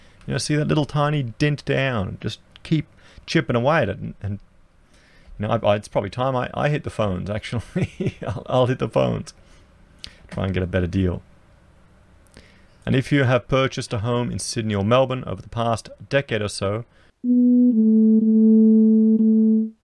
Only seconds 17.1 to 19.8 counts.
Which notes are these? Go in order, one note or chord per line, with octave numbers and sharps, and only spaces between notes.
B3
A3
A3
A3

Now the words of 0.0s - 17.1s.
You know see that little tiny dent down. Just keep chipping away at it. And, and you know I, I, it's probably time I, I hit the phones actually. I'll, I'll hit the phones. Try and get a better deal and if you have purchased a home in Sydney or Melbourne over the past decade or so,